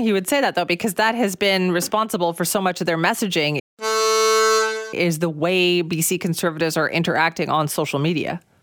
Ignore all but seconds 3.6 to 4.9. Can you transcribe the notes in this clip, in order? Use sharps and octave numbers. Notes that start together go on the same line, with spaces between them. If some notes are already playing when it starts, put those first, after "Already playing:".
A3